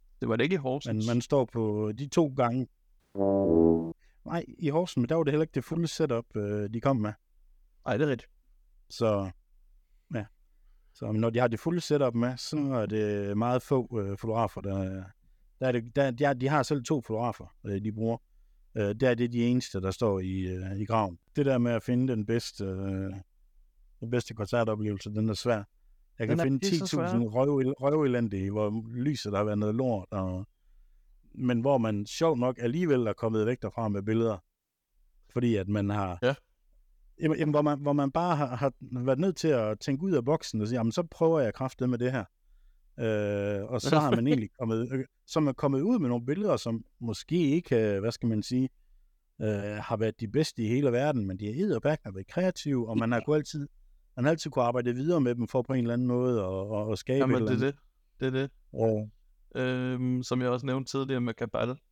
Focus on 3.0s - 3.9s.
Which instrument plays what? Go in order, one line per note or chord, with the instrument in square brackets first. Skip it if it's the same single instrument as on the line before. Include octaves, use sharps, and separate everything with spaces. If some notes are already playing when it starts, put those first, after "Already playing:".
[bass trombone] G2
E2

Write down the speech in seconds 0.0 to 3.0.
Det var det ikke i Horsens. man, man står på de to gange.